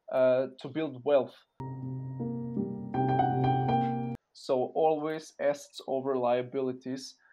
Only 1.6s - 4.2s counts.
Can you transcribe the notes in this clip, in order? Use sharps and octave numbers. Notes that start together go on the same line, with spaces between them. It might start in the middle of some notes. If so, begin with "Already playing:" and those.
Already playing: C3 A#5
C3
A#3
G3
C3 G5
G5
F#5
C3
G5
A#3 G5